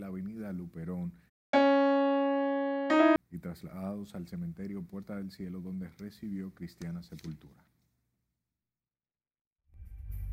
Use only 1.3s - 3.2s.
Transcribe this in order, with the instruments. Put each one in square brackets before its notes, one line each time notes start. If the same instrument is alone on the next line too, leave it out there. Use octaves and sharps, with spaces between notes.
[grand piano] C#4
D#4
E4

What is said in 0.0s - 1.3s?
la avenida Luperón